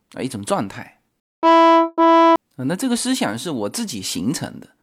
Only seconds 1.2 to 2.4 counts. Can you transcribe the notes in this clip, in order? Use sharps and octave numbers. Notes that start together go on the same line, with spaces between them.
E4
E4